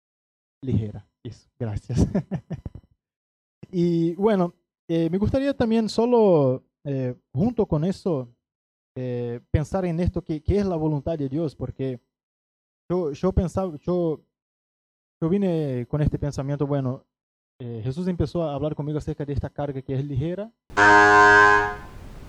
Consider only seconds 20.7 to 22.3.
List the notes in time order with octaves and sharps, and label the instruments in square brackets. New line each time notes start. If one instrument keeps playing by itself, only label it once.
[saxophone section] G#2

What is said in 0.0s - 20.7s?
ligera. Eso, gracias. y bueno, eh, me gustaría también solo, eh, junto con eso, eh, pensar en esto que, que, es la voluntad de Dios, porque yo, yo pensaba, yo, yo vine con este pensamiento, bueno, Jesús empezó a hablar conmigo acerca de esta carga que es ligera,